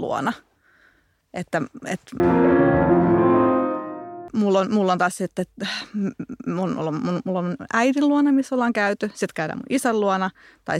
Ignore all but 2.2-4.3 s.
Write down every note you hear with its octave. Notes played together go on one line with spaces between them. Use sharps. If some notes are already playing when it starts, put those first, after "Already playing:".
Already playing: F2 F4
A#3
C#4
D#3
F2
F3 F4
A2
C4
D#4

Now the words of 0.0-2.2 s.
luona– että, että